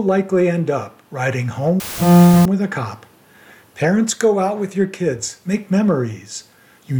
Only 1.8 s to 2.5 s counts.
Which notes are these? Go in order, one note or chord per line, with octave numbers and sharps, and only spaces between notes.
F3